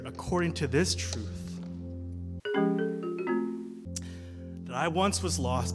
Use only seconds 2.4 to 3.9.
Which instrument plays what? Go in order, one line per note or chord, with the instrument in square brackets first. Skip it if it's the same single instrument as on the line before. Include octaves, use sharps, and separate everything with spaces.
[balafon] G#4
F3 G#3 C#4 G4
A4
F4
F#4
A3 C4 F4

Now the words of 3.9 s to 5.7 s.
that I once was lost,